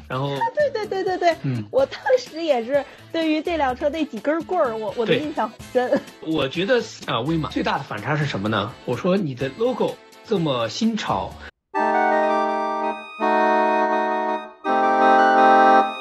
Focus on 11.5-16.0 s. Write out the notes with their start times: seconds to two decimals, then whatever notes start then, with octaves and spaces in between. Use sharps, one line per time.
11.74 A3 D#4 G4 A5
11.94 F#5
12.11 D#5
12.23 D#6
12.29 D6
12.48 D6
12.83 D#6
13.19 A3 D#4 F#4
13.92 D#6
14.10 D#6
14.28 D#6
14.64 A3 C4 D#4 G4 D#6
14.83 D6
15.01 D#6
15.18 F#6
15.37 D#6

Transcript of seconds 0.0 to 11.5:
然后对对对对对，嗯，我当时也是对于这辆车那几根棍儿，我我的印象很深。我觉得啊，威马最大的反差是什么呢？我说你的 logo 这么新潮，